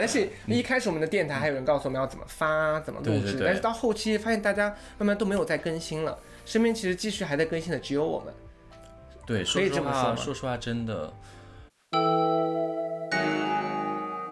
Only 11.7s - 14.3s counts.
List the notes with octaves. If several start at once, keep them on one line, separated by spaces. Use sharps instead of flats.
E3 A4 E5 G5 E6
G#1 D#3 F#3 G#5 F#6 A#6 C#7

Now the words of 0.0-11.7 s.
但是一开始我们的电台还有人告诉我们要怎么发、怎么录制，但是到后期发现大家慢慢都没有再更新了，身边其实继续还在更新的只有我们。对，说实话，这么说吗说实话，真的，